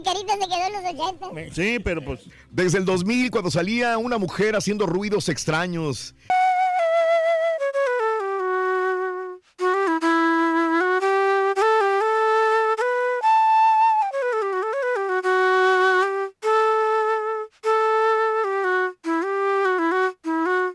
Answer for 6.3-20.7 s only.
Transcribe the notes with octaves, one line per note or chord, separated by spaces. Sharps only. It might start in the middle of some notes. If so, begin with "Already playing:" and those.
Already playing: F#5
E5
C#5
C#5
B4
A4
G4
F#4
F#4
G4
E4
E4
F#4
G4
G4
A4
G4
A4
A4
B4
A5
G5
C#5
B4
A4
G4
F#4
A4
C#5
B4
G4
F#4
F#4
G4
A4
A4
G4
F#4
E4
G4
F#4
E4
F#4
E4
F#4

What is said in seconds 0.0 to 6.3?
carita se quedó en los 80. Sí, pero pues. Desde el 2000, cuando salía una mujer haciendo ruidos extraños,